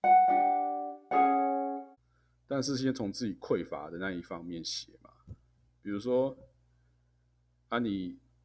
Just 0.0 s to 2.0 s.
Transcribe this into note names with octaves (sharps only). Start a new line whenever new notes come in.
F#5
D4 G4 F#5
C#4 G#4 C#5 F#5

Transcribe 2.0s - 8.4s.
但是先从自己匮乏的那一方面写嘛。比如说，啊，你